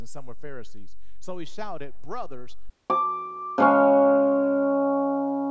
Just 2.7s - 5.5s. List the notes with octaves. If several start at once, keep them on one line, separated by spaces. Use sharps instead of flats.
D6
C#3 G#3 C#4